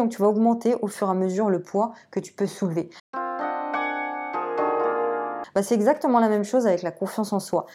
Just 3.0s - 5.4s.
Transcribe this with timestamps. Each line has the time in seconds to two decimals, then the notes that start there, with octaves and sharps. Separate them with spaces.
3.13 C4 F4
3.39 D4 D#5 F#5
3.73 F#5 G#5 D6
4.33 F3 G#4 A#4
4.57 D3 D#3 F#4 G#4
4.79 A#3 F4